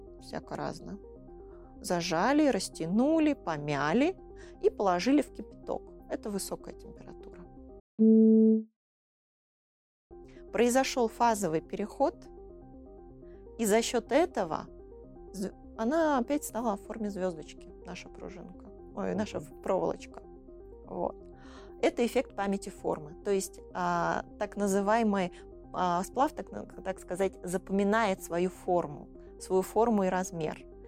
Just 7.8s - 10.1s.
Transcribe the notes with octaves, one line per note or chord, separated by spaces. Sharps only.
A3